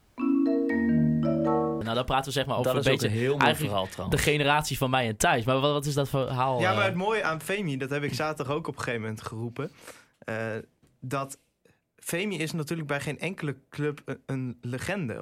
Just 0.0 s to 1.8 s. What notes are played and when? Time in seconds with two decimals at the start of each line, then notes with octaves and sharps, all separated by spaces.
0.18 B3 C#4 E4
0.46 A#4 E5
0.69 E2 A#3 A#6
0.89 D#3
1.23 E4 C#5 D5 E5
1.45 E4 A#4 F#5 A5 C#6 E6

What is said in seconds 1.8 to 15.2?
Nou, daar praten we zeg maar over dat is een ook beetje een heel mooi eigenlijk verhaal trouwens. de generatie van mij en Thijs. Maar wat, wat is dat verhaal? Ja, eh? maar het mooie aan Femi, dat heb ik zaterdag ook op een gegeven moment geroepen. eh, dat Femi is natuurlijk bij geen enkele club een, een legende.